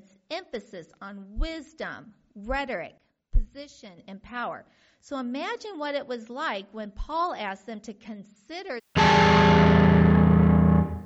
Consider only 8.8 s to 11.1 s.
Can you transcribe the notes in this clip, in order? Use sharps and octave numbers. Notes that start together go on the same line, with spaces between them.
E2 G3 G#4 A5